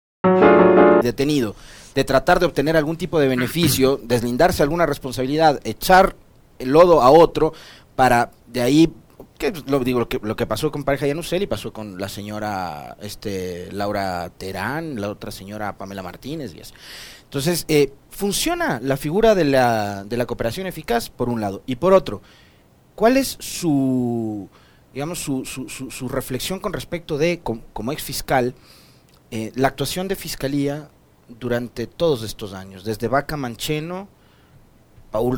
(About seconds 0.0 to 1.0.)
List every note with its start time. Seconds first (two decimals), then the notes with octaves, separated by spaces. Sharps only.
0.24 F#3
0.41 A3 D4 F4 G#4
0.59 F#3
0.77 A3 D4 F4 G#4